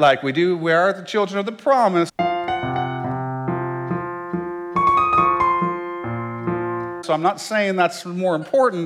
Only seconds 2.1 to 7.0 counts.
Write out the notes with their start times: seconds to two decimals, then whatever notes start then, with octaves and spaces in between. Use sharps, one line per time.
2.19 F3 F5
2.48 F#5
2.63 C3
2.76 F#5
3.04 C3
3.48 F3
3.91 F3
4.33 F3
4.75 F3 C#6
4.87 C#6
4.97 D#6
5.13 D#6
5.18 F3 C#6
5.40 C6
5.62 F3
6.04 A#2
6.47 F3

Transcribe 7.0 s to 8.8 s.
So I'm not saying that's more important